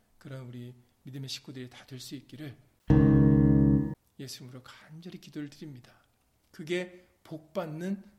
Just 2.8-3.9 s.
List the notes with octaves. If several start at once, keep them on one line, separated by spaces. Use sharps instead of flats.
C#2 D#3